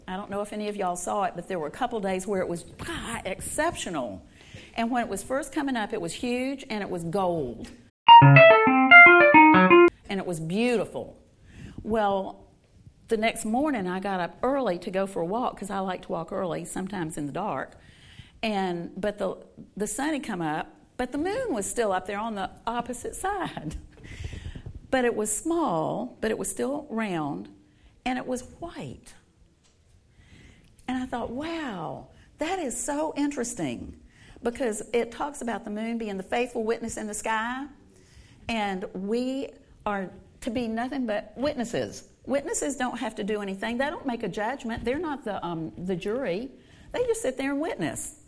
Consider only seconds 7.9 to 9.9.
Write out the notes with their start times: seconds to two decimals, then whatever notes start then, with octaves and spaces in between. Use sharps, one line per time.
8.08 A#5
8.22 C#3
8.36 E5
8.50 A4
8.67 C4
8.91 F5
9.06 F4
9.20 D5
9.34 D#4
9.54 F#3
9.70 F4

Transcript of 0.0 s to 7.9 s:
I don't know if any of y'all saw it, but there were a couple days where it was exceptional. And when it was first coming up, it was huge and it was gold